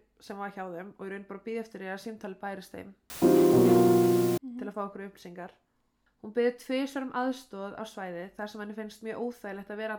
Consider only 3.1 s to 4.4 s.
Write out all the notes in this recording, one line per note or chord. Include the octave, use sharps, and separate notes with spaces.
E3 G3 C4 D#4 F4 F#4
B2 F#3 A#3 F#4
F4